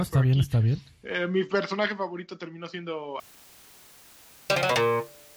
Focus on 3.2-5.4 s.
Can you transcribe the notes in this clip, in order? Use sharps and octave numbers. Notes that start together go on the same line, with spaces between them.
G3
F3
F#3
B2
A#2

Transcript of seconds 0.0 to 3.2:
está bien, aquí- está bien. Eh, mi personaje favorito terminó siendo